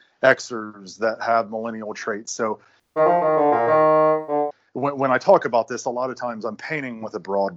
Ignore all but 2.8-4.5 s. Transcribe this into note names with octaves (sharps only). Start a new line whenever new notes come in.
D#3
F3
D#3
D3
A#2
D#3
D3